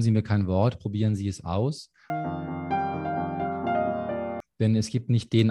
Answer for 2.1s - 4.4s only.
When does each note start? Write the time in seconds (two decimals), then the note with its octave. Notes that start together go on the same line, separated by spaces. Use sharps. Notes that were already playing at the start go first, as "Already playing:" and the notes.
Already playing: D#3 F5
2.24 F2
2.47 F2
2.70 G3 G5
2.94 D#3
3.05 F5
3.17 F2
3.40 G3 F5
3.63 A#2 F5
3.75 D#5
3.86 G3
4.09 A#2 D5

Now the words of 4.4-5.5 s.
Denn es gibt nicht den